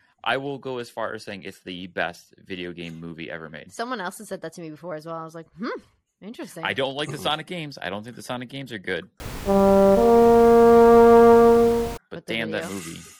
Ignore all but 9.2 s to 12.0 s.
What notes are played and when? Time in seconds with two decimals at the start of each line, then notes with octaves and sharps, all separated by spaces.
9.47 G3
9.97 A#3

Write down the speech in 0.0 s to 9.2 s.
I will go as far as saying it's the best video game movie ever made. Someone else has said that to me before as well. I was like, hmm, interesting. I don't like the Sonic games. I don't think the Sonic games are good.